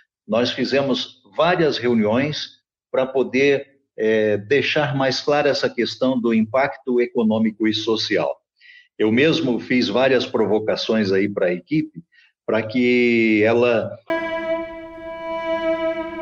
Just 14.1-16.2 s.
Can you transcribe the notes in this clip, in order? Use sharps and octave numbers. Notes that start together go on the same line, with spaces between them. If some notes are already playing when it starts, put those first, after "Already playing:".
Already playing: E4
E4